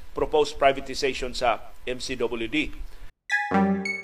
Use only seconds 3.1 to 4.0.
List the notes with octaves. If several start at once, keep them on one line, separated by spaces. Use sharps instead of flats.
G#5 A6 B6
F#2 G3
C#7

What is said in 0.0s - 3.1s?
proposed privatization sa MCWD.